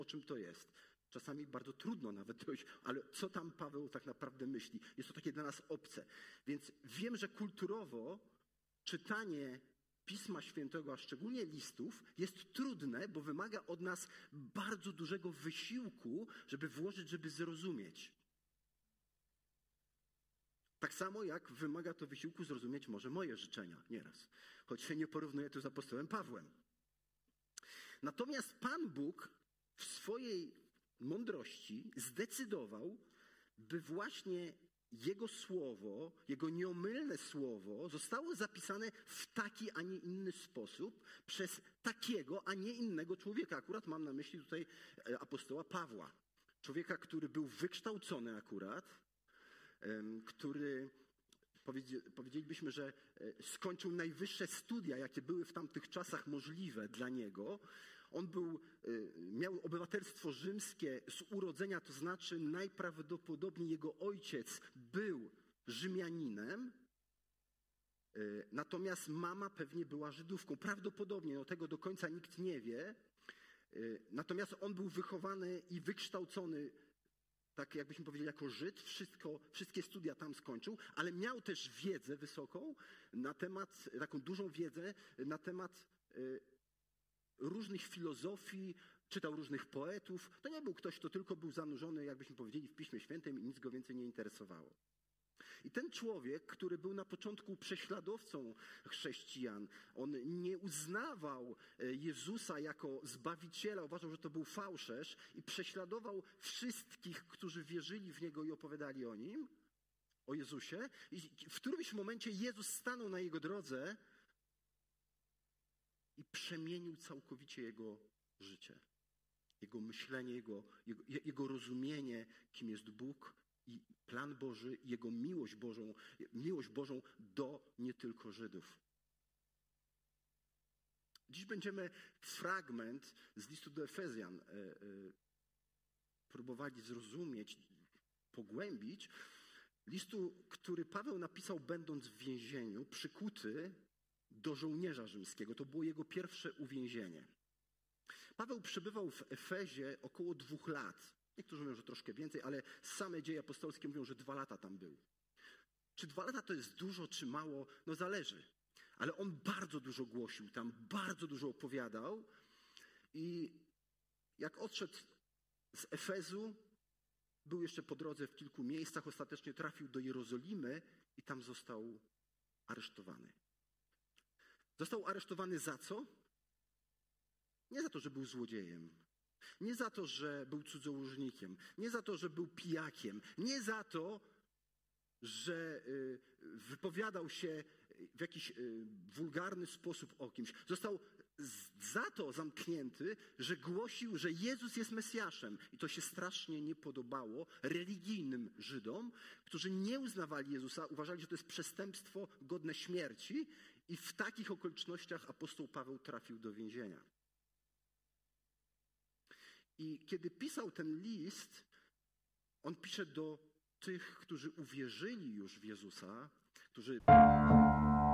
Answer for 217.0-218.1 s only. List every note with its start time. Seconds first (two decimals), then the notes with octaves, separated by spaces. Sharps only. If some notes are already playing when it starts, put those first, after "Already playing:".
217.08 D2 F5
217.50 D2